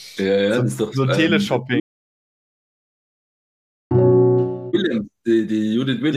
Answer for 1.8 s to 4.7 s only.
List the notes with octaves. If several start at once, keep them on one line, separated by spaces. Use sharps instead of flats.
B2 F#3 C#4